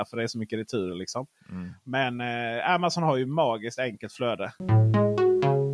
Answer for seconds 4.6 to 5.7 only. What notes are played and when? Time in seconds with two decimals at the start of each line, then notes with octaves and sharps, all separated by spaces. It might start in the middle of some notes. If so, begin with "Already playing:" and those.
Already playing: F#3
4.69 A2
4.94 G#3
5.18 F#4
5.42 C#3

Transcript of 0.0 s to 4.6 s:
För det är så mycket returer liksom. Men eh, Amazon har ju magiskt enkelt flöde.